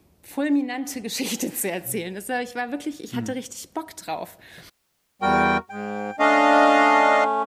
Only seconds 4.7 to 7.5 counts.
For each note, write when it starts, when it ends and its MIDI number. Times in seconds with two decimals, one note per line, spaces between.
5.22 5.57 40
5.22 5.57 55
5.22 5.59 66
5.22 5.59 70
5.22 5.57 79
5.70 6.11 44
5.70 6.16 79
6.19 7.43 57
6.19 7.43 61
6.19 7.24 62
6.19 7.24 75
6.19 7.24 77